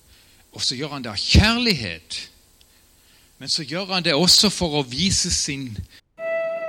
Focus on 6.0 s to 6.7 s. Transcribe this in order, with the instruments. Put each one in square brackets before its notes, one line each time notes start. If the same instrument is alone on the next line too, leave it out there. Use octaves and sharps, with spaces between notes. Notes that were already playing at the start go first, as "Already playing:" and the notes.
[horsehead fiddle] E5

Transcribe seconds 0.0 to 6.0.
Og så gjør han det av kjærlighet. Men så gjør han det også for å vise sin,